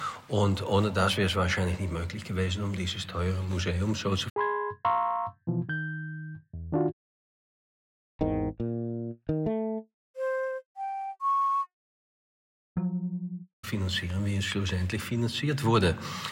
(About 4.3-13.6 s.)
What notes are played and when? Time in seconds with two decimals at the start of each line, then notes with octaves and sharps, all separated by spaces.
4.36 G#4 B5 C6 G#6
4.85 F5 A#5 C6 C#6 E6
5.47 B2 E3 F3
5.69 D#3 G6
6.54 E2
6.72 D#3 D4 F4 F#4
8.21 G#1 E2 G#2 D#3
8.60 A#2
9.29 D#3
9.46 A3
10.16 C5
10.77 G5
11.22 C#6
12.77 F3 F#3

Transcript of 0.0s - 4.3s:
Und ohne das wäre es wahrscheinlich nicht möglich gewesen, um dieses teure Museum so zu